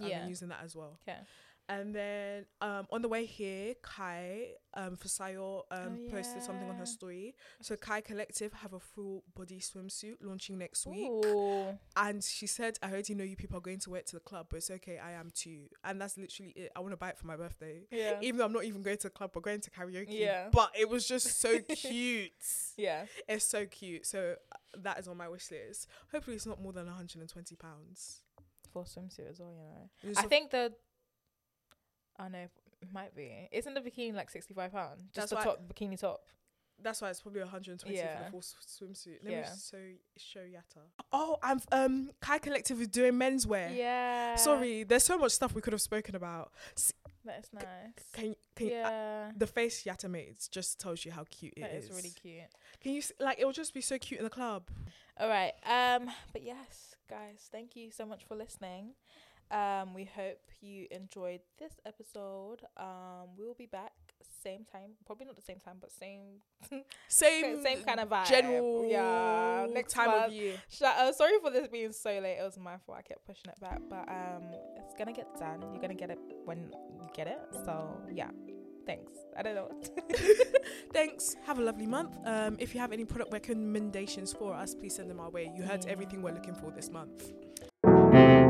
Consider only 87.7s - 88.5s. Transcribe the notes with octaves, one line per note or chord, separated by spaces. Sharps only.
E1 E2 B2 F#3 A3
C3